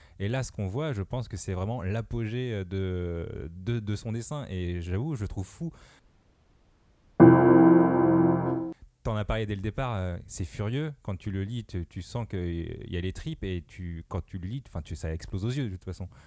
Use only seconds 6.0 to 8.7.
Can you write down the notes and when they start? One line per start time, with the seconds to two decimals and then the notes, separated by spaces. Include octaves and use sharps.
7.20 C2 F2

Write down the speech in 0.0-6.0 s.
Et là, ce qu'on voit, je pense que c'est vraiment l'apogée de, de, de son dessin. Et j'avoue, je trouve fou